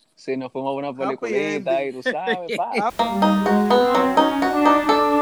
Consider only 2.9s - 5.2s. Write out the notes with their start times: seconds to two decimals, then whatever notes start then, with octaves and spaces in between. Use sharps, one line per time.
2.99 A#3
3.11 G3
3.22 D#4
3.46 G#3 F#4
3.70 B3
3.82 C4
3.95 F#3
4.17 C#4 D#4
4.42 F#4
4.53 D4
4.65 D#4
4.89 D4 A4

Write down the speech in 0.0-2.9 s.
Sí, nos fuimos a una peliculita y tú sabes, pa.